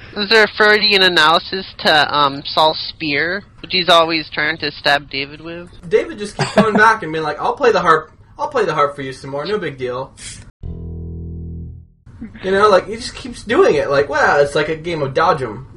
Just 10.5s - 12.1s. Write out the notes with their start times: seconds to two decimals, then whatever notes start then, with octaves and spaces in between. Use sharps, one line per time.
10.63 E1